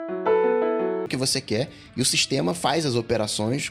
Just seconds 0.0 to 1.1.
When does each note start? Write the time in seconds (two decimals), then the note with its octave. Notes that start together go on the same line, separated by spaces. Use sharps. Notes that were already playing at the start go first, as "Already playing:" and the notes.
Already playing: E4
0.08 F#3
0.26 A4 B4
0.44 B3
0.62 E4
0.79 F#3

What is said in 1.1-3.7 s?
que você quer e o sistema faz as operações